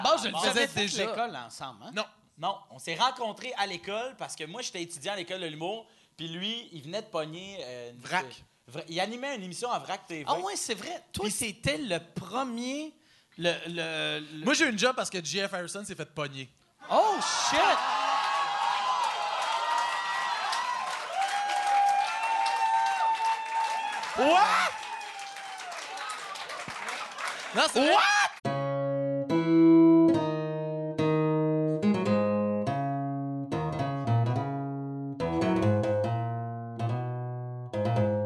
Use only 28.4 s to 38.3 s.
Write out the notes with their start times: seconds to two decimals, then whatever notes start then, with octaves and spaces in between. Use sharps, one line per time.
28.45 C#3 C#4
29.30 E3 E4
30.08 C#4
30.14 D#3 D#4
30.98 D#3 D#4
31.83 G#3
31.94 F#3
32.05 G#2 G#3
32.67 C#3
33.52 D#2 D#3
33.72 D#3
33.79 C#3
34.07 A#2
34.26 B2
34.36 C#3
35.20 E2 E3
35.41 F#2 F#3
35.56 F#2
35.62 G#2
35.83 G#2
36.04 A#2
36.79 A#2
36.89 B2
37.73 G#2
37.85 A#2
37.96 G#2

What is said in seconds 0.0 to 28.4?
la base, je le faisais déjà. l'école ensemble, hein? Non. Non, on s'est rencontrés à l'école parce que moi, j'étais étudiant à l'école de l'humour. Puis lui, il venait de pogner. euh, une- Vrac. Vra- Il animait une émission à Vrac TV. Ah, ouais, c'est vrai. Toi, c'était le premier. Le, le, le- Moi, j'ai eu une job parce que JF Harrison s'est fait pogner. Oh, shit! What? Non, c'est vrai.